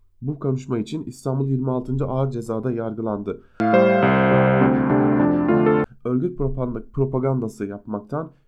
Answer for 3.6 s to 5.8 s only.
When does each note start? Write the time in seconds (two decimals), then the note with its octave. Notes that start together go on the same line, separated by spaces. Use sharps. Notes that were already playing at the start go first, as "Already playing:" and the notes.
Already playing: A2 F5
3.73 G3 C5
4.02 C2
4.31 C3 G3
4.61 D2 C4
4.90 C3 A3 D4
5.19 F2 D4
5.48 D3 A3 F4
5.66 A4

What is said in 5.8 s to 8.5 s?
Örgüt propagandası yapmaktan